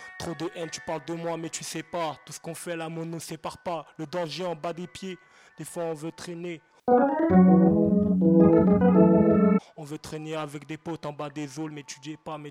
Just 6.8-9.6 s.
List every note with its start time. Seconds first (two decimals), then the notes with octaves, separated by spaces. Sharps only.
6.88 B3
6.98 C#4
7.09 D#4
7.19 E4
7.30 F#2 F#3 F#4
7.48 E3
7.67 G#3
7.85 F#2
8.03 F#2
8.21 E3
8.40 G#3 G#4
8.53 A3 A4
8.58 F#2
8.67 G#3 G#4
8.76 F#2 B3 B4
8.88 G#4
8.94 E3 A3 A4
9.13 G#3
9.31 F#2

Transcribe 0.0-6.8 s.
Trop de haine, tu parles de moi, mais tu sais pas. Tout ce qu'on fait, l'amour ne sépare pas. Le danger en bas des pieds. Des fois on veut traîner,